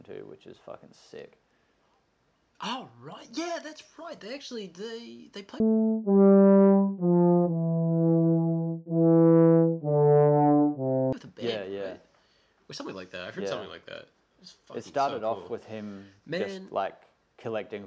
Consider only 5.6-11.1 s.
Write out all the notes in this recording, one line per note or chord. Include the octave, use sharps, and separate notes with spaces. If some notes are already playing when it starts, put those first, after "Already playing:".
Already playing: A3
G3
F3
E3
E3
D3
C3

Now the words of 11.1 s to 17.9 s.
with a band Yeah, yeah. right? or something like that i've heard Yeah. something like that It fucking so started off cool. with him Man. just like collecting